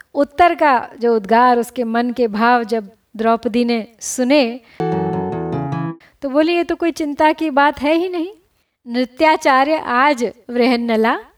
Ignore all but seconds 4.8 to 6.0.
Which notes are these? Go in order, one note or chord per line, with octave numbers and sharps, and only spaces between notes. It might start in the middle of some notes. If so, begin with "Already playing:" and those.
Already playing: E3 F#4 A4
F#2
F#2
E2
C#3
E3